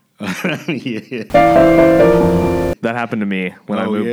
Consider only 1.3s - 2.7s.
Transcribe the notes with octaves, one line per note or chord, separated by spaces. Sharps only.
E3 D5 F5
E3 C5 E5
E3 C5 E5
F3 A#4 D5
F2
F2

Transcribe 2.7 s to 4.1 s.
That happened to me when I Oh, moved yeah?